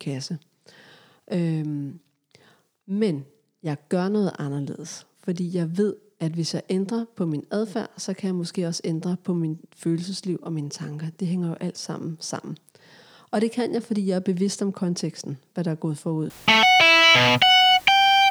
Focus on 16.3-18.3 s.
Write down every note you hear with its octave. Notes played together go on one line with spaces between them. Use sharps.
A3
F#5
E4
B2
F#5
G5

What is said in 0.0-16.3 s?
kasse. Øhm, men jeg gør noget anderledes, fordi jeg ved, at hvis jeg ændrer på min adfærd, så kan jeg måske også ændre på min følelsesliv og mine tanker. Det hænger jo alt sammen sammen. Og det kan jeg, fordi jeg er bevidst om konteksten, hvad der er gået forud